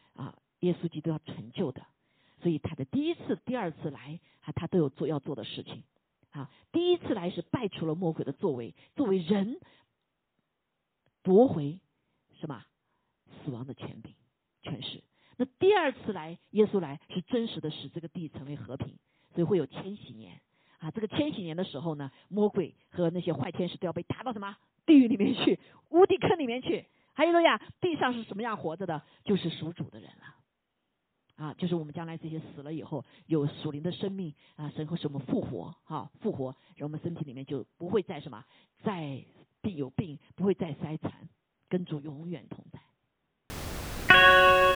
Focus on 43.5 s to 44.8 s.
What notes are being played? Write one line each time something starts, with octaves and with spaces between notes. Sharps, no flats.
F#4 C#5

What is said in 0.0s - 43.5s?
啊，耶稣基督要成就的。所以他的第一次、第二次来，啊，他都有做要做的事情。啊，第一次来是败除了魔鬼的作为，作为人夺回。什么？死亡的权柄、权势。那第二次来，耶稣来是真实的使这个地成为和平，所以会有千禧年啊。这个千禧年的时候呢，魔鬼和那些坏天使都要被打到什么地狱里面去、无底坑里面去。还有个呀，地上是什么样活着的？就是属主的人了啊，就是我们将来这些死了以后有属灵的生命啊，神会使我们复活哈，复活，然后我们身体里面就不会再什么再病有病，不会再衰残。跟主永远同在，